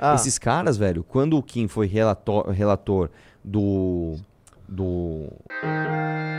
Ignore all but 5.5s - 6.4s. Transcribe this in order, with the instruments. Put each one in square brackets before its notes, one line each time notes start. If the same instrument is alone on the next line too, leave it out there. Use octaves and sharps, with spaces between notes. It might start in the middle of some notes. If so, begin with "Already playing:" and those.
Already playing: [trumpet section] A3 D#4 G4 C5
[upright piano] D#3
[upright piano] D#3 [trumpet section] D4 F4 C5 F5